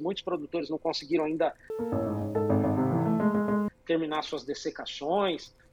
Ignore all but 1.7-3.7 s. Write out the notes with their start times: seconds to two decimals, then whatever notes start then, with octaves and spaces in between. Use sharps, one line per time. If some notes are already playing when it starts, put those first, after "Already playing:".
Already playing: A4
1.79 A#3
1.92 A1
2.06 G#2
2.20 G#2
2.35 G#2 A4
2.50 G#1
2.64 G#1
2.77 C3
2.92 E3
3.05 A3
3.20 G#3
3.35 G#3
3.48 G#3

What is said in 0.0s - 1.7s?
Muitos produtores não conseguiram ainda